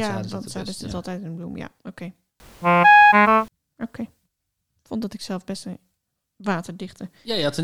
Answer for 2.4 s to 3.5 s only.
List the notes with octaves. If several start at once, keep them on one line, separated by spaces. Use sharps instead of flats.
F3
G#5
G#3
A3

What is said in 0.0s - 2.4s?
Want ja, zaden zitten zaden zit ja. altijd in een bloem. Ja, oké.